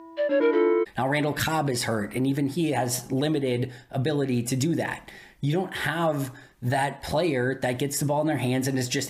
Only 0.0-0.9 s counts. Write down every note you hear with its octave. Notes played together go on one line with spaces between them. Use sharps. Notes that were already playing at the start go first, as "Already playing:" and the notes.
Already playing: E4
D5
D4 C#5
E4 A#4
F4 A4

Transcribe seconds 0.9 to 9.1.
Now Randall Cobb is hurt, and even he has limited ability to do that. You don't have that player that gets the ball in their hands and is just